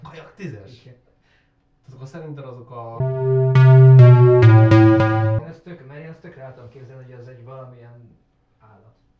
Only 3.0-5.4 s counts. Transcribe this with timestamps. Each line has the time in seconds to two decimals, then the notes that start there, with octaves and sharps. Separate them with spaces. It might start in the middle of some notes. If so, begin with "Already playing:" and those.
Already playing: C3
3.55 C3
3.99 B2
4.42 A2
4.71 A2
5.00 A2